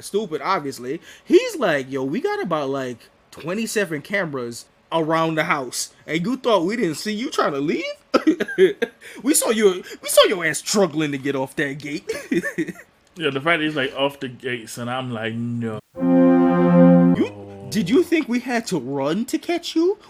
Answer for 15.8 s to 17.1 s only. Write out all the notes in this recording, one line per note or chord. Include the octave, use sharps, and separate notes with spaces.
F3 C4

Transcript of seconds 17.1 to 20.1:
You, did you think we had to run to catch you?